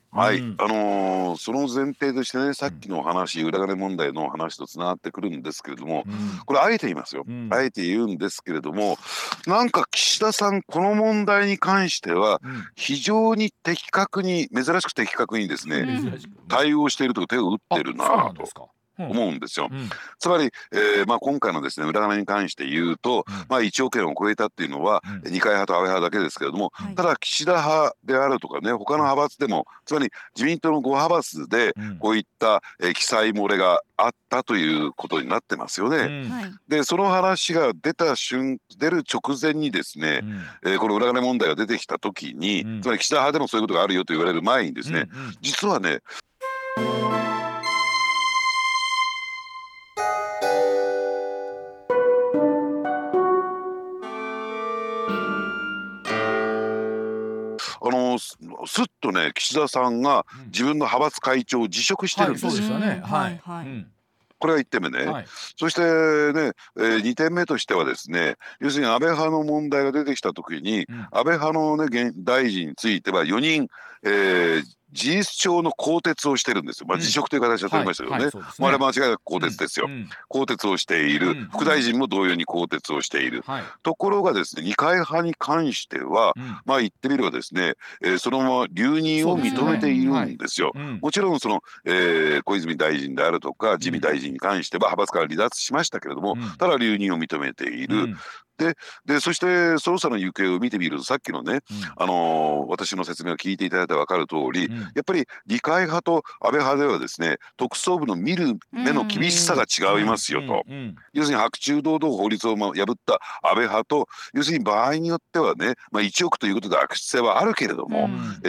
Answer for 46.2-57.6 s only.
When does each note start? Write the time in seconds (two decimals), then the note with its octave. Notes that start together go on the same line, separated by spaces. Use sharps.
46.41 C5
46.76 B2 A3 C6
47.10 E4 E5 A5
47.63 C6 C7
49.97 G#4 D#5 F#5
50.42 D4 G4 B4 F#5 G#5
51.90 B4
52.34 D4
52.85 F#5
53.14 F#4
54.02 A3 C4 D6
54.50 A#4
55.08 G#1 G3 F6 E7
56.05 A2 G4 D#5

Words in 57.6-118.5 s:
あのすすっとね岸田さんがうん自分の派閥会長を辞職してるんですよ。はい、そうですよね。うんはい。はいうん これが1点目ね。はい。そしてね、え2点目としてはですね、要するに安倍派の問題が出てきたときに、うん安倍派の、ね、現大臣については4人、えー事実上の更迭をしてるんですよ。まあ、うん。辞職という形は取りましたけどね。はまあ、あれ間違いなく更迭ですよ。うん。更迭をしている、うん。副大臣も同様に更迭をしている。はい。ところがですね、二階派に関しては、うん。まあ言ってみればですね、えーそのまま留任を認めているんですよ。うん。もちろんその、えー小泉大臣であるとか自見大臣に関しては派閥から離脱しましたけれども、うん。ただ留任を認めている、うんでそして捜査の行方を見てみるとさっきのね、あのー私の説明を聞いていただいて分かる通り、うん。やっぱり理解派と安倍派ではですね特捜部の見る目の厳しさが違いますよと、要するに白昼堂々法律をま破った安倍派と要するに場合によってはね、まあ、1億ということで悪質性はあるけれども、うん。